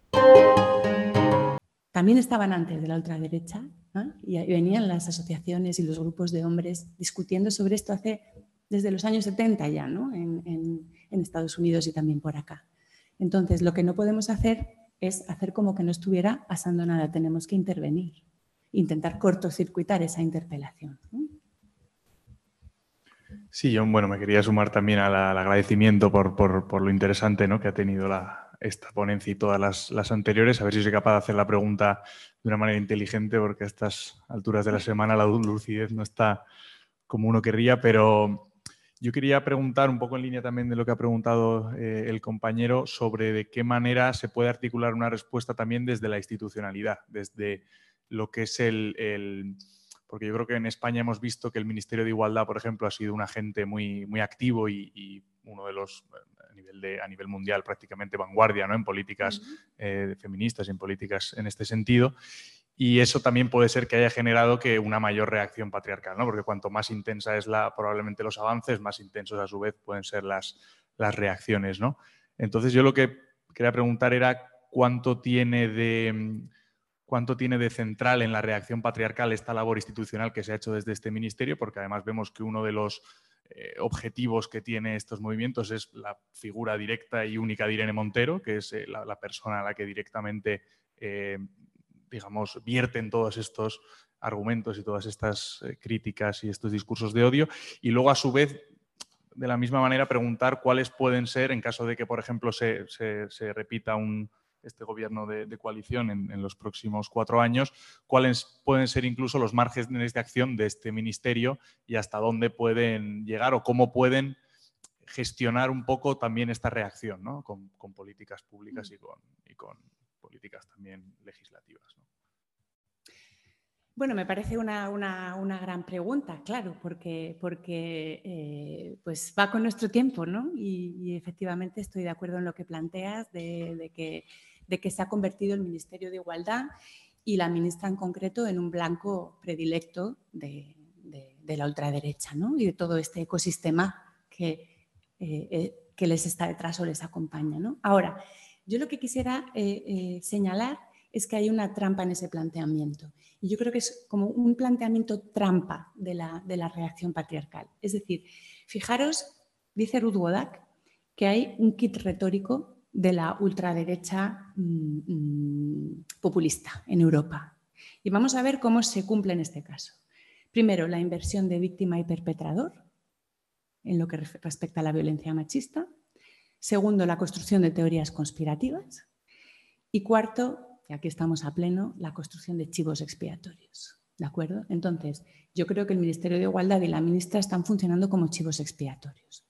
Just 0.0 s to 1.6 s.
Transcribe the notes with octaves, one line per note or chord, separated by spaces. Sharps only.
C4 D4 C5
C4 D#4 G#4
G#4
G#3
C3 G#3 D#4
C#3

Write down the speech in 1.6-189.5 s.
También estaban antes de la ultraderecha y venían las asociaciones y los grupos de hombres discutiendo sobre esto hace desde los años 70 ya, ¿no? en, Estados Unidos y también por acá. Entonces, lo que no podemos hacer es hacer como que no estuviera pasando nada, tenemos que intervenir, intentar cortocircuitar esa interpelación. Sí, yo bueno, me quería sumar también al, agradecimiento por, lo interesante ¿no? que ha tenido esta ponencia y todas las, anteriores. A ver si soy capaz de hacer la pregunta de una manera inteligente, porque a estas alturas de la semana la lucidez no está como uno querría, pero yo quería preguntar un poco en línea también de lo que ha preguntado eh, el compañero sobre de qué manera se puede articular una respuesta también desde la institucionalidad, desde lo que es el porque yo creo que en España hemos visto que el Ministerio de Igualdad, por ejemplo, ha sido un agente muy, muy activo y, uno de los, nivel, de, a nivel mundial, prácticamente vanguardia ¿no? en políticas eh, feministas y en políticas en este sentido. Y eso también puede ser que haya generado que una mayor reacción patriarcal, ¿no? porque cuanto más intensa es la, probablemente los avances, más intensos a su vez pueden ser las, las reacciones. ¿no? Entonces yo lo que quería preguntar era cuánto tiene de cuánto tiene de central en la reacción patriarcal esta labor institucional que se ha hecho desde este ministerio, porque además vemos que uno de los eh, objetivos que tiene estos movimientos es la figura directa y única de Irene Montero, que es eh, la, persona a la que directamente, eh, digamos, vierten todos estos argumentos y todas estas críticas y estos discursos de odio. Y luego, a su vez, de la misma manera, preguntar cuáles pueden ser, en caso de que, por ejemplo, se repita un, este gobierno de, coalición en, los próximos cuatro años, cuáles pueden ser incluso los márgenes de acción de este ministerio y hasta dónde pueden llegar o cómo pueden gestionar un poco también esta reacción ¿no? con, políticas públicas y con, y con políticas también legislativas. Bueno, me parece una, gran pregunta, claro, porque, porque eh, pues va con nuestro tiempo, ¿no? Y, efectivamente estoy de acuerdo en lo que planteas de que de que se ha convertido el Ministerio de Igualdad y la ministra en concreto en un blanco predilecto de, la ultraderecha ¿no? y de todo este ecosistema que, eh, eh, que les está detrás o les acompaña. ¿no? Ahora, yo lo que quisiera eh, señalar es que hay una trampa en ese planteamiento. Y yo creo que es como un planteamiento trampa de la, de la reacción patriarcal. Es decir, fijaros, dice Ruth que hay un kit retórico de la ultraderecha mm, mm, populista en Europa. Y vamos a ver cómo se cumple en este caso. Primero, la inversión de víctima y perpetrador en lo que respecta a la violencia machista. Segundo, la construcción de teorías conspirativas. Y cuarto, y aquí estamos a pleno, la construcción de chivos expiatorios. ¿De acuerdo? Entonces, yo creo que el Ministerio de Igualdad y la ministra están funcionando como chivos expiatorios.